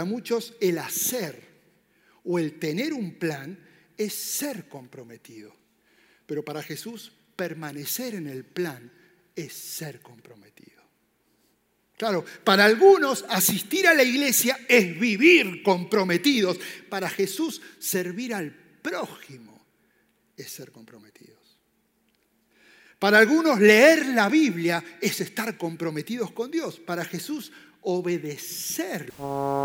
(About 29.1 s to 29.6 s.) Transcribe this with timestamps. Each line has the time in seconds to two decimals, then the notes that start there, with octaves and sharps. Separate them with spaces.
29.20 C#3